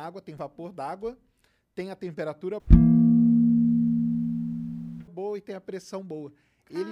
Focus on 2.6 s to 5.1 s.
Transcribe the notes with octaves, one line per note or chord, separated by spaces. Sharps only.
E3 A#3